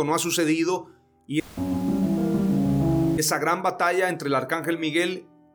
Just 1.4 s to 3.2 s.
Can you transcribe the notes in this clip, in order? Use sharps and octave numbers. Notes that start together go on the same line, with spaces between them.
F#2
F#2
G3
E3
A#3
G3
C#3
C#2
E3
C#3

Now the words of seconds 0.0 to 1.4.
no ha sucedido, y